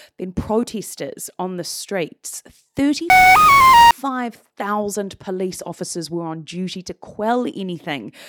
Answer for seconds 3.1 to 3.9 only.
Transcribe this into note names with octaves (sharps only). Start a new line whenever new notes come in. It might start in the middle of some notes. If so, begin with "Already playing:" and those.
Already playing: F#5
D#6
C#6
C6
A#5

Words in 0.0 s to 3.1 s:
than protesters on the streets.